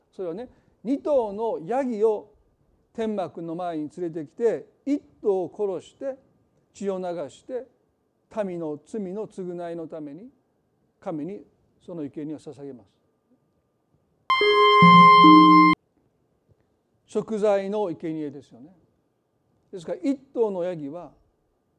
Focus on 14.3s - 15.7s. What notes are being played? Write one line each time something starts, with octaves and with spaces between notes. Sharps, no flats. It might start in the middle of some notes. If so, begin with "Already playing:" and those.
Already playing: C6
G#4
F3
D#4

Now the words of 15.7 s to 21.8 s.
食材の生贄ですよね。ですから一頭のヤギは